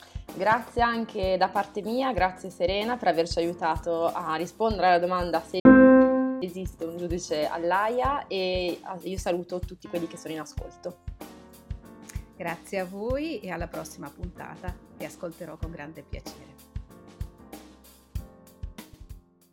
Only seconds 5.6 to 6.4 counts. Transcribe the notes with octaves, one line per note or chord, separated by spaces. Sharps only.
C4